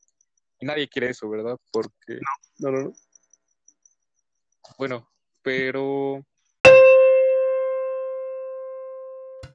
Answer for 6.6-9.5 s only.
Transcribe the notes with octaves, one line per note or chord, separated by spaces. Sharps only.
C5 E7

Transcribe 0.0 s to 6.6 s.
nadie quiere eso, ¿verdad? Porque, No, no, no. bueno, pero